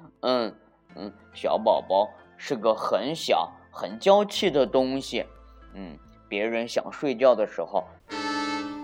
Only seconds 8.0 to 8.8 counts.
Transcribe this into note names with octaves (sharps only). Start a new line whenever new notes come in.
G#2 A3 D4 A4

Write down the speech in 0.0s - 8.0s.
：“嗯嗯，小宝宝是个很小、很娇气的东西。嗯，别人想睡觉的时候。”